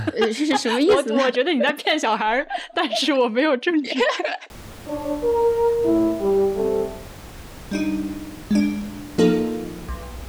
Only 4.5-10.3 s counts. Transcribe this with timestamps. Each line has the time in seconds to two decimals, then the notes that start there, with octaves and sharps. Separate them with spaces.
4.88 D4 C#5
5.23 A#4
5.83 A2 E4
6.20 G3
6.55 G3 A3 C4
7.71 G3 D4 D#4
8.51 G#3 D4
9.18 F3 A#3 D#4 F4 A4
9.89 B1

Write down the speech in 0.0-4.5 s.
这是什么意思？我我觉得你在骗小孩，但是我没有证据。